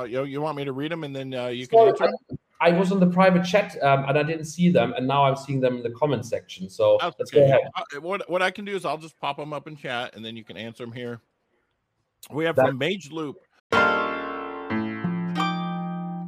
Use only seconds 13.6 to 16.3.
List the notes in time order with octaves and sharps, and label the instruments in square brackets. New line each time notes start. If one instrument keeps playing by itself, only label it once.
[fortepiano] A#1 G3 C6 [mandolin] C#4 F4 A4 [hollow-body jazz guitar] A#4 D#5
[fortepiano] A2
[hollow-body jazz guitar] F3
[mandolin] D#4 G5 D6